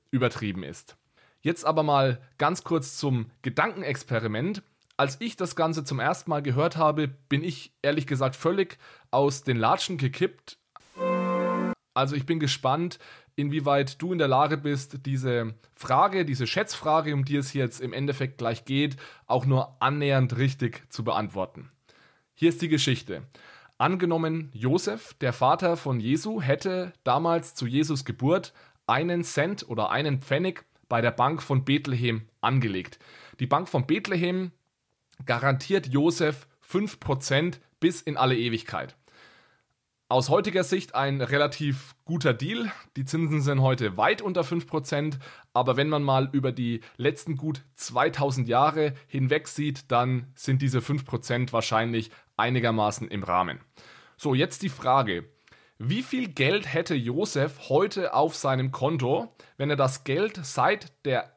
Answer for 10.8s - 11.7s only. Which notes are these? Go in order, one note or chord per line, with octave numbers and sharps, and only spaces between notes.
F#3 A#3 D4 C5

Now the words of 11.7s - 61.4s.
Also ich bin gespannt, inwieweit du in der Lage bist, diese Frage, diese Schätzfrage, um die es jetzt im Endeffekt gleich geht, auch nur annähernd richtig zu beantworten. Hier ist die Geschichte. Angenommen, Josef, der Vater von Jesu, hätte damals zu Jesus Geburt einen Cent oder einen Pfennig bei der Bank von Bethlehem angelegt. Die Bank von Bethlehem garantiert Josef 5% bis in alle Ewigkeit. Aus heutiger Sicht ein relativ guter Deal. Die Zinsen sind heute weit unter 5%, aber wenn man mal über die letzten gut 2000 Jahre hinweg sieht, dann sind diese 5% wahrscheinlich einigermaßen im Rahmen. So, jetzt die Frage. Wie viel Geld hätte Josef heute auf seinem Konto, wenn er das Geld seit der